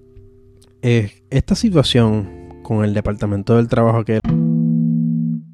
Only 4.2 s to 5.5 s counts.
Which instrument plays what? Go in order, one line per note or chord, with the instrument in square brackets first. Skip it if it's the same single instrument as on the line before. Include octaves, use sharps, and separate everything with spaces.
[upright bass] E3 A#3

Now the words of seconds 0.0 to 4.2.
esta situación con el Departamento del Trabajo que